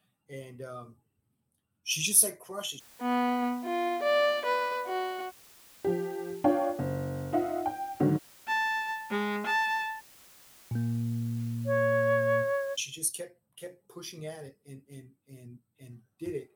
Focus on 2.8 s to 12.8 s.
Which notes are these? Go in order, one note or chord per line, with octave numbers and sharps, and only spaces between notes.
B3
F4
D5
B4
F#4
F3 G4
D4 F4 C#5 G5
F#1
D#4 F4 E5 F#5
G5
G#2 D3 D#3 F#3
A5
G#3
A5
A#2 A#3
C#5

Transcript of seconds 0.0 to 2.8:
and um, she just like crushed it.